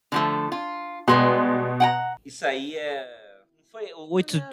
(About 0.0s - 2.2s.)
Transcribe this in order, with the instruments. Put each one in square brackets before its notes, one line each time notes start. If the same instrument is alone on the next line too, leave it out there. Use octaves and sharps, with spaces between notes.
[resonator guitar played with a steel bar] D3 F3 A3
F4
[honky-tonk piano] B2 C6 [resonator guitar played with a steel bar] G3 G#3 B3
[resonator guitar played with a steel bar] F#5 G5 A#5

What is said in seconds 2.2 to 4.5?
Isso aí é... Foi o 8,